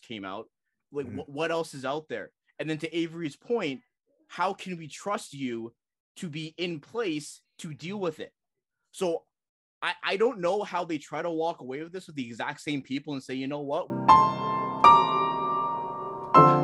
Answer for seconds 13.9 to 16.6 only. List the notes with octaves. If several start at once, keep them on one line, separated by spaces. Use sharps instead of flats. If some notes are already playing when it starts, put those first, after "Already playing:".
Already playing: C3 E3 G3 A#3
A5 C6
A#5 D6
D3 F3 C4 C6 E6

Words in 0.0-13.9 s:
came out. Like Mhm. wh- what else is out there? And then to Avery's point, how can we trust you to be in place to deal with it? So I, I don't know how they try to walk away with this with the exact same people and say, you know what,